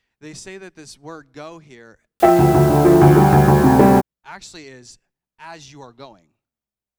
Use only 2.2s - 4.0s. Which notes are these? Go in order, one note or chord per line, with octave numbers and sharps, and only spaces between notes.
F3 E5 G5
D2
D2
D3
F3
D2
G3
D2
D2
C3
G3